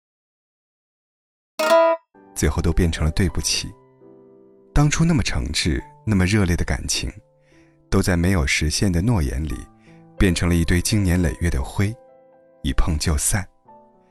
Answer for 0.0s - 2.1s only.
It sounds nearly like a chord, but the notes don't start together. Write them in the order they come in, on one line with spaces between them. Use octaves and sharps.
D#4 A#4 D#5 E4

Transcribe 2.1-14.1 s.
最后都变成了对不起。当初那么诚挚、那么热烈的感情，都在没有实现的诺言里，变成了一堆经年累月的灰，一碰就散。